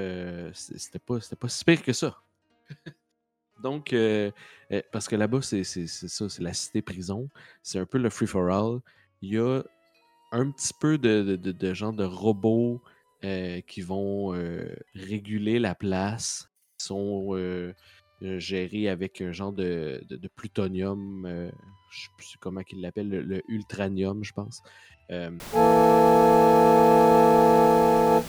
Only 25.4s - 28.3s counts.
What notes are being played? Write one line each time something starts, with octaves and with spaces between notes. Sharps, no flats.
E3 A#3 A4 G#5